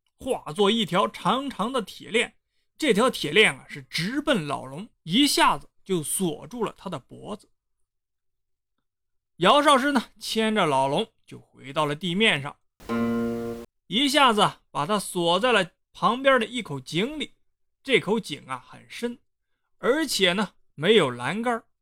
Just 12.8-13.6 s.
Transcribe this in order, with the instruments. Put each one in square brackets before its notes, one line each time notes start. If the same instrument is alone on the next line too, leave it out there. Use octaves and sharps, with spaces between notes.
[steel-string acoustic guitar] A#2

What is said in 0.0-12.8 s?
化作一条长长的铁链。这条铁链啊是直奔老龙，一下子就锁住了他的脖子。姚少师呢牵着老龙。就回到了地面上，